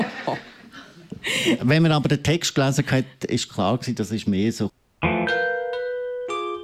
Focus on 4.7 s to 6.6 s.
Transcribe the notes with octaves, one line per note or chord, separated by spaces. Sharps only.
E3 F3 A3
A#4 B4 F5 G6
B4
F4 G#4 D6